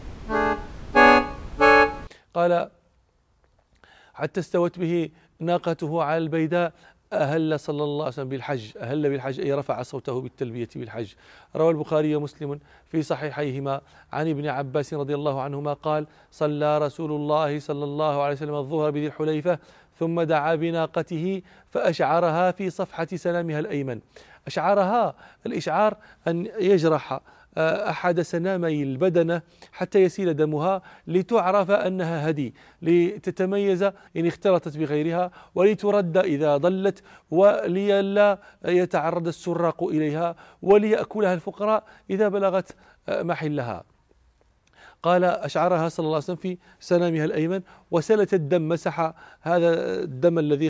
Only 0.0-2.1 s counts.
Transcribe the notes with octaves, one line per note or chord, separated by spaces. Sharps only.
A3 D4 G#4
B3 D4 G#4 C#5 G#5
D4 A4 C#5 G#5